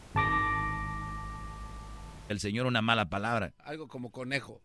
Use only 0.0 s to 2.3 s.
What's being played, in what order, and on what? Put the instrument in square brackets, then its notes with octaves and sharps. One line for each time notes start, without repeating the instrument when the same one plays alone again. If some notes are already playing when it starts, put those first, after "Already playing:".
[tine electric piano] G#1 A5 D6 A#6